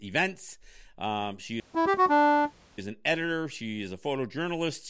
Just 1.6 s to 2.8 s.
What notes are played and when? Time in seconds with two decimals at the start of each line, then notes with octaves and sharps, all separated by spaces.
1.75 E4
1.86 G4
1.98 F#4
2.09 D4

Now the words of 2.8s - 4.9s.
is an editor. She is a photojournalist.